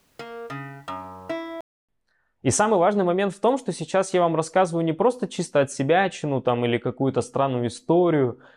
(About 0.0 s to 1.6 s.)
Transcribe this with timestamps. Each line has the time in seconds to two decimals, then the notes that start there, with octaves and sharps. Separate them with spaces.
0.19 A#3
0.50 C#3
0.88 F#2
1.29 E4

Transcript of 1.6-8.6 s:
И самый важный момент в том, что сейчас я вам рассказываю не просто чисто от себя, чину там или какую-то странную историю.